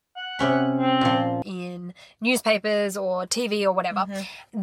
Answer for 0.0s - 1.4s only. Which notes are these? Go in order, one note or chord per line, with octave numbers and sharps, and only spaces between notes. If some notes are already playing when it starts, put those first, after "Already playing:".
F#5
C3 C#4 B5
C4
A#2 F3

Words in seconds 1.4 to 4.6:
in newspapers or TV or whatever. Mm-hmm.